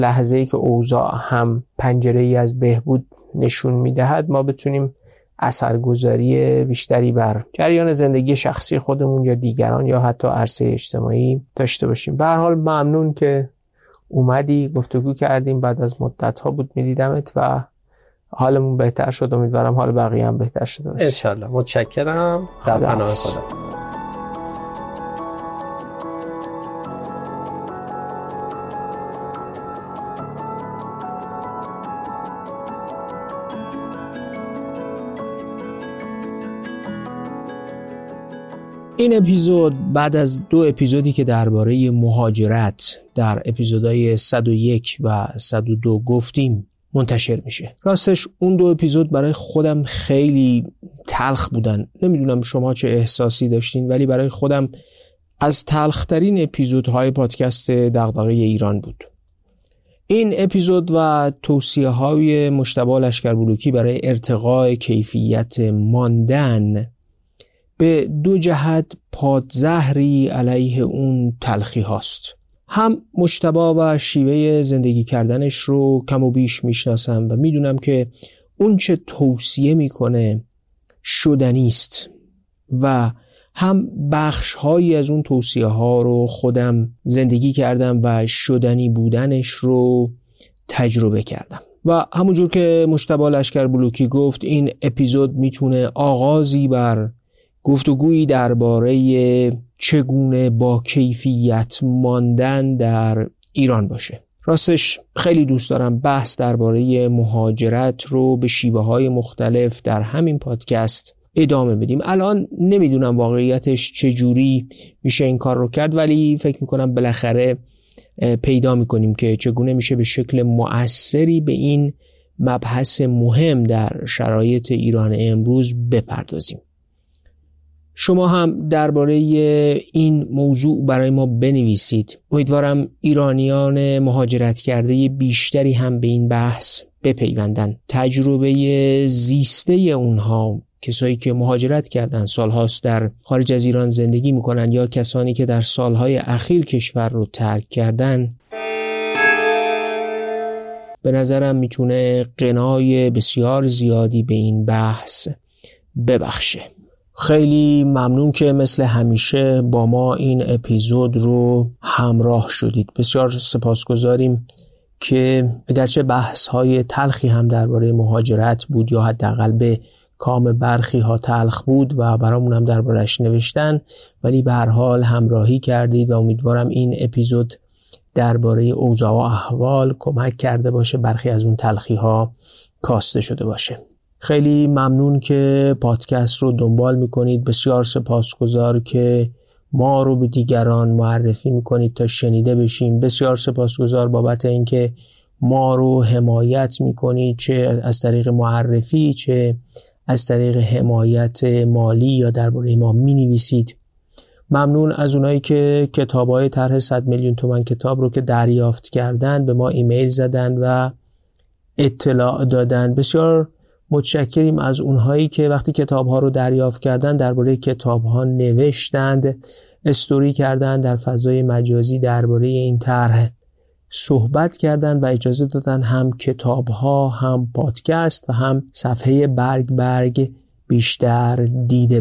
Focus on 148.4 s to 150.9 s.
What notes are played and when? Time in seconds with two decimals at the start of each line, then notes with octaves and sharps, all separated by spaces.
148.53 A3 D#4 G4
149.15 G#4 A4 F5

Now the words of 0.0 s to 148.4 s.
لحظه ای که اوضاع هم پنجره ای از بهبود نشون می‌دهد ما بتونیم اثرگذاری بیشتری بر جریان زندگی شخصی خودمون یا دیگران یا حتی عرصه اجتماعی داشته باشیم. به حال ممنون که اومدی گفتگو کردیم بعد از مدت ها بود میدیدمت و حالمون بهتر شد. امیدوارم حال بقیه هم بهتر شده باشه. انشالله متشکرم. در پناه خدا. این اپیزود بعد از دو اپیزودی که درباره مهاجرت در اپیزودهای 101 و 102 گفتیم منتشر میشه. راستش اون دو اپیزود برای خودم خیلی تلخ بودن. نمی‌دونم شما چه احساسی داشتین ولی برای خودم از تلخترین اپیزودهای پادکست دغدغه ایران بود. این اپیزود و توصیه های مشتبه لشکر بلوکی برای ارتقاء کیفیت ماندن به دو جهت پادزهری علیه اون تلخی هاست. هم مشتبا و شیوه زندگی کردنش رو کم و بیش می‌شناسم و می‌دونم که اون چه توصیه می‌کنه شدنیست و هم بخش هایی از اون توصیه ها رو خودم زندگی کردم و شدنی بودنش رو تجربه کردم. و همونجور که مشتبا لشکر بلوکی گفت این اپیزود می‌تونه آغازی بر گفتگویی درباره چگونه با کیفیت ماندن در ایران باشه. راستش خیلی دوست دارم بحث درباره مهاجرت رو به شیوه های مختلف در همین پادکست ادامه بدیم. الان نمی‌دونم واقعیتش چجوری میشه این کار رو کرد ولی فکر می‌کنم بالاخره پیدا می‌کنیم که چگونه میشه به شکل مؤثری به این مبحث مهم در شرایط ایران امروز بپردازیم. شما هم درباره این موضوع برای ما بنویسید. امیدوارم ایرانیان مهاجرت کرده بیشتری هم به این بحث بپیوندن. تجربه زیسته اونها کسایی که مهاجرت کردن سالهاست در خارج از ایران زندگی می‌کنن یا کسانی که در سالهای اخیر کشور رو ترک کردن